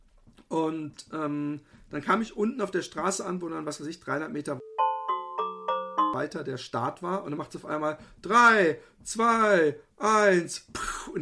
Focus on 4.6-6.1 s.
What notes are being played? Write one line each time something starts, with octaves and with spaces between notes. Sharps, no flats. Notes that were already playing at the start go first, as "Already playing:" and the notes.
Already playing: A4
C5 A5 C6
F#4 C6 D#6
A4 A#5 D6
C5 A#5 D6
D#4 C6 D#6